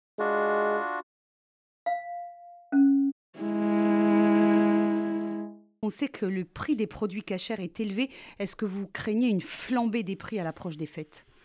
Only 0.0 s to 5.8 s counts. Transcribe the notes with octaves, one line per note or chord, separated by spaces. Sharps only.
G#3 D4 F4 F#4
F5
C#4
G#3 E4